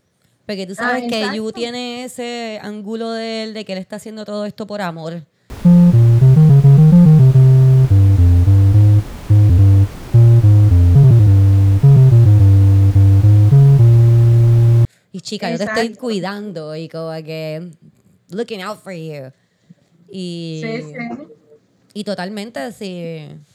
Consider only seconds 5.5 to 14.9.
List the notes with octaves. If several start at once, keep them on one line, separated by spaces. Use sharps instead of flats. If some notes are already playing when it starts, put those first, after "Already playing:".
F3
A#2
C3
D#3
C#3
C#3
D#3
F3
D#3
C3
C3
G2
F2
G2
G#2
G#2
F2
G2
A#2
G#2
F2
C#3
C3
A#2
G#2
G2
C#3
C3
A#2
G#2
G2
G2
G#2
C#3
A#2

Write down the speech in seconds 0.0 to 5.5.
Porque tú Ah, sabes que exacto. you tiene ese ángulo de él, de que él está haciendo todo esto por amor.